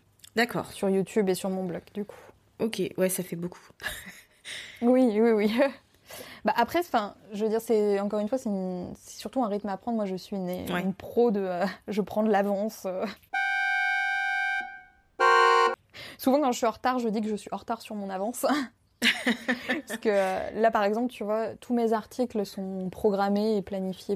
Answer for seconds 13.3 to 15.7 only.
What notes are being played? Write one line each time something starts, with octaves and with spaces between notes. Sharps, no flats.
F#5 G5
F#4 A#4 C5 G5 F6 F#6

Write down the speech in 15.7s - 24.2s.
Souvent, quand je suis en retard, je dis que je suis en retard sur mon avance. Parce que euh, là, par exemple, tu vois, tous mes articles sont programmés et planifiés